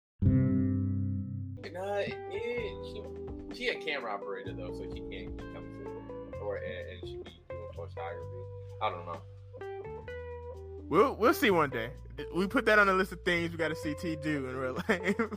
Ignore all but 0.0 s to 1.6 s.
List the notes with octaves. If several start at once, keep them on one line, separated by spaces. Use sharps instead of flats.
G2 C3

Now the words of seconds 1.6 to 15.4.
Nah, yeah, she she a camera operator though, so she can't come to or and, and she be doing photography. I don't know. We'll we'll see one day. We put that on the list of things we got to see T do in real life.